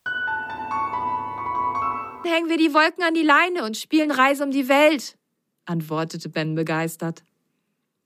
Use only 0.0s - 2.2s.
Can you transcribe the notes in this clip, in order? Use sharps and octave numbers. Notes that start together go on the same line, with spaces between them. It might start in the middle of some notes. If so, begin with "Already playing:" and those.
F#6
A5
A5
C#6
B5
C#6
B5
C#6
C#6
E6